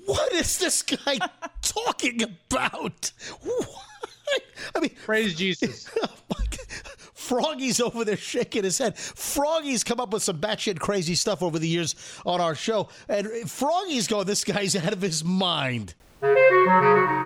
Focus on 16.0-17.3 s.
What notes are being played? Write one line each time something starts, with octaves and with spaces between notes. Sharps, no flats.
C#3
C5
F#4
F#3
C#3
F#4
D#4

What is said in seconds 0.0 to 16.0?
What is this guy talking about? What? I mean, Praise Jesus. Oh Froggy's over there shaking his head. Froggy's come up with some batshit crazy stuff over the years on our show. And Froggy's going, this guy's out of his mind.